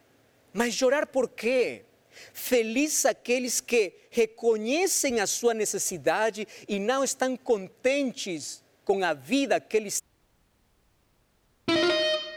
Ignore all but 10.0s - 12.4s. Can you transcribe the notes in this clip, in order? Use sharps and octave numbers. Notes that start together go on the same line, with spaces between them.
E4
D#5
F4
D#5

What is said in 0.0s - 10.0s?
Mas chorar por quê? Felizes aqueles que reconhecem a sua necessidade e não estão contentes com a vida que eles